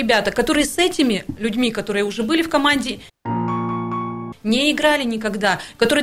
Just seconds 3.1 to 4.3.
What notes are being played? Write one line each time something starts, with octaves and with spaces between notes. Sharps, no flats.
A#2 F3 A#5
C#6
C#6
C#6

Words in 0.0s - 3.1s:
ребята, которые с этими людьми, которые уже были в команде,